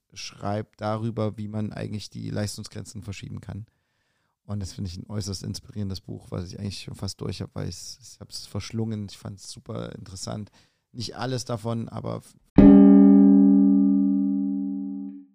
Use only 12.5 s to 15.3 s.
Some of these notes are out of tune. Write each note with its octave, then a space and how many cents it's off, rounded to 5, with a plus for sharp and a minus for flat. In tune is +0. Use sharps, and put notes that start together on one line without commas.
G3 +35 C#4 +10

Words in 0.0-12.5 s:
schreibt darüber, wie man eigentlich die Leistungsgrenzen verschieben kann. Und das finde ich ein äußerst inspirierendes Buch, was ich eigentlich schon fast durch habe, weil ich, ich habe es verschlungen. Ich fand es super interessant. Nicht alles davon, aber